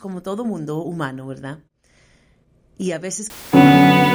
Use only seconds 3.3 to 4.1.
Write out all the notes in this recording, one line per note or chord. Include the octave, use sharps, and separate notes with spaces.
D3 F#3 B3 C#4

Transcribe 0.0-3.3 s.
como todo mundo humano, ¿verdad? Y a veces